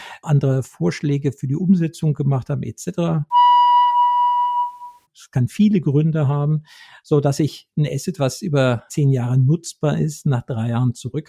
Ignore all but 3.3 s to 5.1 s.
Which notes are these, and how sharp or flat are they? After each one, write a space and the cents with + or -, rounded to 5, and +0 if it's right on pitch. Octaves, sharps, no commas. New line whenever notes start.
B5 -20
B5 -20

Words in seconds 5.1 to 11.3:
Es kann viele Gründe haben, so dass ich ein Asset, was über zehn Jahre nutzbar ist, nach drei Jahren zurück